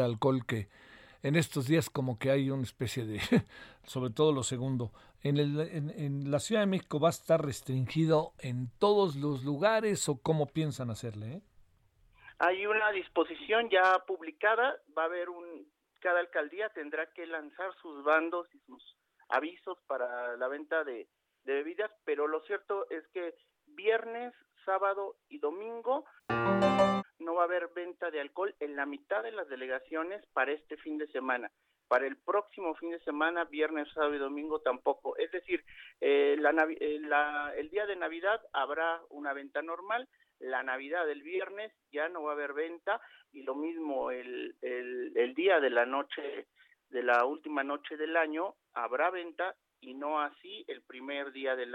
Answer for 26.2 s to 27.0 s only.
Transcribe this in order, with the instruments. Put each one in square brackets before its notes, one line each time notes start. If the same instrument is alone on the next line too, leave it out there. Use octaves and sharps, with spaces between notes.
[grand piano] A#2
G3
C4 D5
G3 D5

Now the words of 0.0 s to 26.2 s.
de alcohol que en estos días como que hay una especie de, sobre todo lo segundo, en, el, en, la Ciudad de México va a estar restringido en todos los lugares o cómo piensan hacerle? Eh? Hay una disposición ya publicada, va a haber un, cada alcaldía tendrá que lanzar sus bandos y sus avisos para la venta de, bebidas, pero lo cierto es que viernes, sábado y domingo